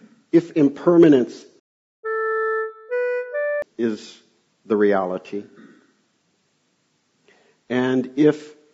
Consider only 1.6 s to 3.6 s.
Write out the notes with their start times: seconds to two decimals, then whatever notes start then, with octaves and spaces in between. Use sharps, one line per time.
2.05 A4
2.91 B4
3.33 D5